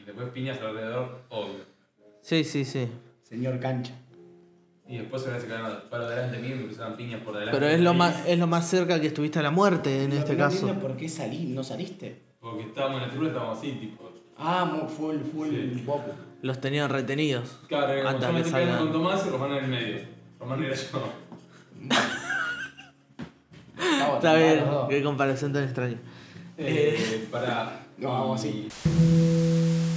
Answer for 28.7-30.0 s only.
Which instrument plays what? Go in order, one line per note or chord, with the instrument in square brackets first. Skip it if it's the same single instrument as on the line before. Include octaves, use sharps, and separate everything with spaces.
[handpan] E3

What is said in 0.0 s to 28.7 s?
Después piñas alrededor, obvio. Sí, sí, sí. Señor Cancha. Y después se me quedaron para delante mío y me cruzaban piñas por delante. Pero es lo más, es lo más cerca que estuviste a la muerte en No- este no caso. por qué salí, no saliste. Porque estábamos en la tribuna, estábamos así, tipo. Ah, mu- full, full Sí. Boku. Los tenían retenidos. Claro, Antes yo me que estoy con Tomás y Román en el medio. Román era yo. Está bien, qué comparación tan extraña. Eh, para. No, hago así.